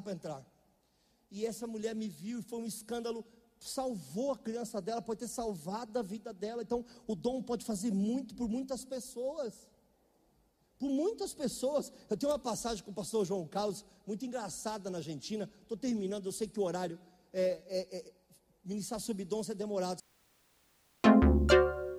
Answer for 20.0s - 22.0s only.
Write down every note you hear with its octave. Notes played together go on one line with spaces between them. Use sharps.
G#3 A3 C4 F4
D2
F#4 C5 D5 F6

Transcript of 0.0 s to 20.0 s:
para entrar. E essa mulher me viu e foi um escândalo salvou a criança dela, pode ter salvado a vida dela. Então, o dom pode fazer muito por muitas pessoas. Por muitas pessoas. Eu tenho uma passagem com o pastor João Carlos, muito engraçada na Argentina. Estou terminando, eu sei que o horário é, é, é ministrar sobre dons é demorado.